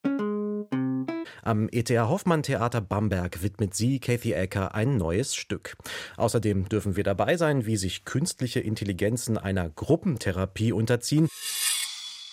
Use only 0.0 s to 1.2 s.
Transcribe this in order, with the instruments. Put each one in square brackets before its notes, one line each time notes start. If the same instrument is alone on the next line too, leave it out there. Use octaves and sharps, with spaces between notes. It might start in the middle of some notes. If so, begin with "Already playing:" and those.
[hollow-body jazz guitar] C#4
G#3
C3
E4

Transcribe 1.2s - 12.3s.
Am ETH Hoffmann Theater Bamberg widmet sie, Kathy Acker, ein neues Stück. Außerdem dürfen wir dabei sein, wie sich künstliche Intelligenzen einer Gruppentherapie unterziehen.